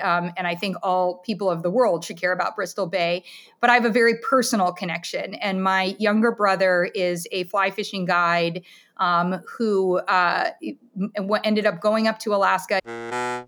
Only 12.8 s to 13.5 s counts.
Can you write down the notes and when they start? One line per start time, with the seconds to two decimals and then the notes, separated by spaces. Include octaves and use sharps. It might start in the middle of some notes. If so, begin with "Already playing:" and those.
12.87 A#2
13.11 B2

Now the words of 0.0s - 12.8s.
Um, and I think all people of the world should care about Bristol Bay. But I have a very personal connection. And my younger brother is a fly fishing guide um, who uh, ended up going up to Alaska.